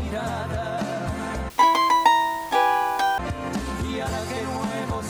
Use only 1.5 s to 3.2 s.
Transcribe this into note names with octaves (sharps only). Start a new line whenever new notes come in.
E4 G#4 C#5 B5
C6
B5
A#5
E4 G4 B4 G#5
G5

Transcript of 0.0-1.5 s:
mirada